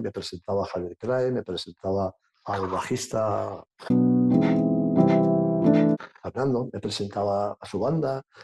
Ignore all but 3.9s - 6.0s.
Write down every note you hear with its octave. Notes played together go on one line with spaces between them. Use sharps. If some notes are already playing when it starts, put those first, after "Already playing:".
Already playing: B2 F#3 B3 D4
E3 G#3 C4 D#4
C3 E3 G3 C4
E3 A3 D4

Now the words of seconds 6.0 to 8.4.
Fernando, me presentaba a su banda